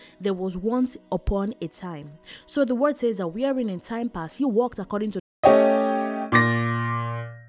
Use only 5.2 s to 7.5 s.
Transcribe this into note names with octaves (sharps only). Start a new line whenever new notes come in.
A3 C#4 G4 C#5 D#5
A#2 D6 A6 A#6